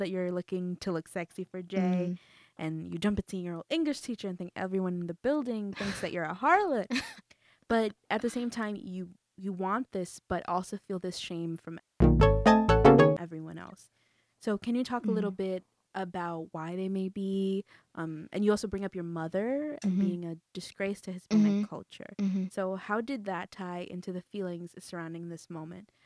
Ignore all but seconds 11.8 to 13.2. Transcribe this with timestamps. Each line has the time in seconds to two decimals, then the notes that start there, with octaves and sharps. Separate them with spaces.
12.00 B1 A#2 D#3
12.20 G#1 A4 C#5
12.46 A3 C4 D#5 G#5 A5
12.68 A1 A4 C#5 F#5
12.85 C#3 A#3 B3 C#4 F#4 A4
12.98 D#3 G#4 C#5